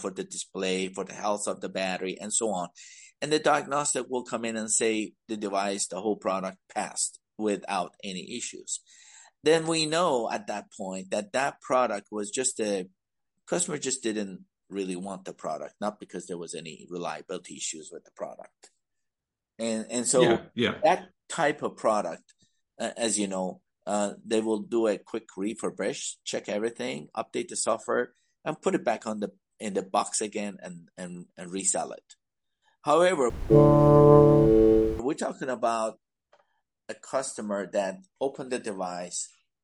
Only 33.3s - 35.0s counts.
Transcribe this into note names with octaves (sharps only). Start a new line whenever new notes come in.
A2 D3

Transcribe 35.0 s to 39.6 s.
we're talking about a customer that opened the device